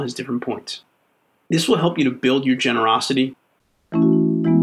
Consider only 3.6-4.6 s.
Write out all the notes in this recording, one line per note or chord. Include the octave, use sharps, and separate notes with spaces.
E3 A3 C#4 E4
F#4
E4
E3 G#3 B3 E4